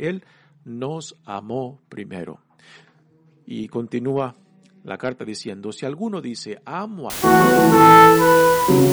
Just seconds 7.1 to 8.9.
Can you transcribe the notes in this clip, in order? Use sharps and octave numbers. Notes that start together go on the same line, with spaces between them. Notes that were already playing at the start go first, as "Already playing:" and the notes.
E3 A3 F#4
F#3 B3
E3 A3
E3 A4
B4
C#3 F#3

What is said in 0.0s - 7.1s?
Él nos amó primero. Y continúa la carta diciendo, si alguno dice, amo